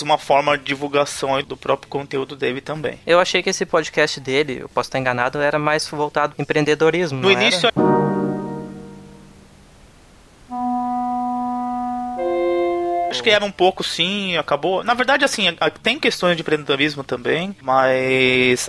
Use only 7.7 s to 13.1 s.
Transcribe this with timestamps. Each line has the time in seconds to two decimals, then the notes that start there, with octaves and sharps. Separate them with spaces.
7.76 D3 G3 A#3 D#4 F#4 A#4
10.51 B3
12.18 F4 C5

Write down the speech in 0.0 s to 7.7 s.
uma forma de divulgação do próprio conteúdo dele também. Eu achei que esse podcast dele, eu posso estar enganado, era mais voltado empreendedorismo. No início era? eu